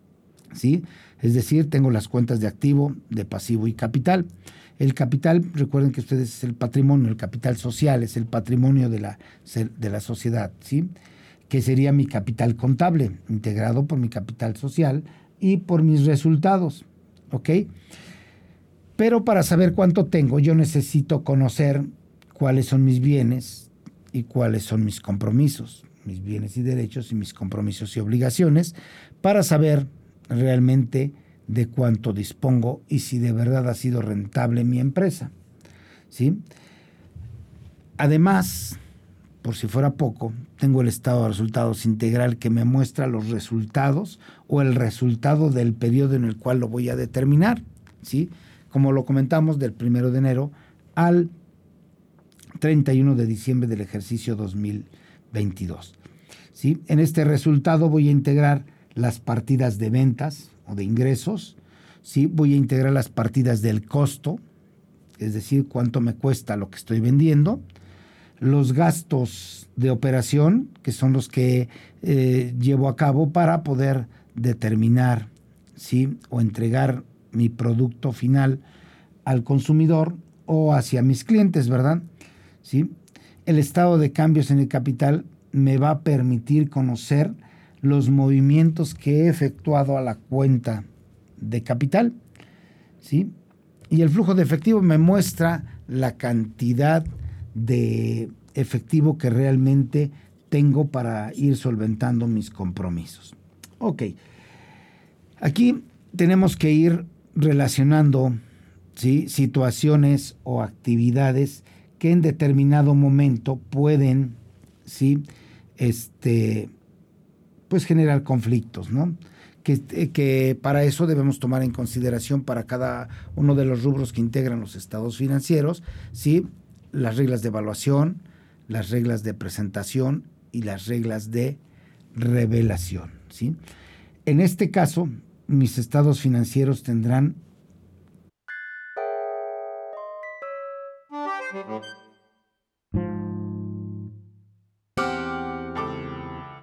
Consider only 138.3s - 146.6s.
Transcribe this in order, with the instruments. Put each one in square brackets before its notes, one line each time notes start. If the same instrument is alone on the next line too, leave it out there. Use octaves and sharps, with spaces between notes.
[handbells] F#6 G#6 A6 C7
G#4 A#4 C#5 E5 F#5 G5
D#5 C6
B6
C#5 E6
[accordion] D4
G4
C5
G3
A2
G6
[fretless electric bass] G#2 F3
[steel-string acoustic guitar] E2 C4 G4 [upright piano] F#5 D6 F6
[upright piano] C#2 A4 D6